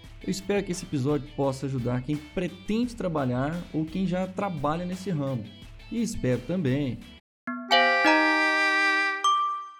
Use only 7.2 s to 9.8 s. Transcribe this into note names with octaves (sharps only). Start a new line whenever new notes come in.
B3
G4 C5 F5 G#5
D#4 D#5 A#5
D6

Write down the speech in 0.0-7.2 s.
Eu espero que esse episódio possa ajudar quem pretende trabalhar ou quem já trabalha nesse ramo. E espero também